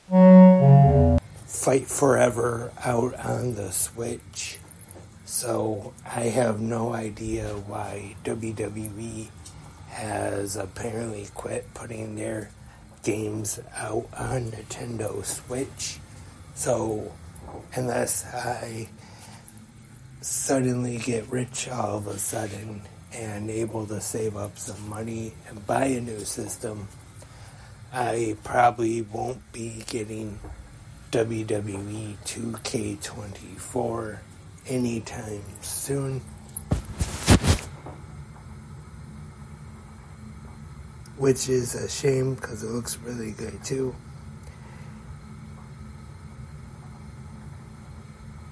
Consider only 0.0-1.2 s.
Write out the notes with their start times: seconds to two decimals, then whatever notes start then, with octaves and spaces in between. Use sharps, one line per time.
0.11 F#3
0.60 C#3
0.85 E2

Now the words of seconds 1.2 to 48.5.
Fight Forever out on the Switch. So I have no idea why WWE has apparently quit putting their games out on Nintendo Switch. So unless I suddenly get rich all of a sudden and able to save up some money and buy a new system, I probably won't be getting WWE 2K24 anytime soon. Which is a shame because it looks really good too.